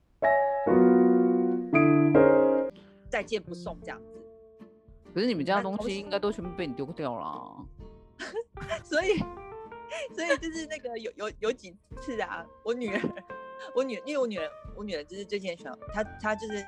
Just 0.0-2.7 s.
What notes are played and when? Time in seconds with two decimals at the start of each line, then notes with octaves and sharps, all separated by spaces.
0.22 C#5 E5 G#5 A#6
0.66 F#3 B3 F4 F#4 A#4
1.73 D3 E4 D#6 D7
2.14 C#4 D#4 G#4 A#4 C5 C#5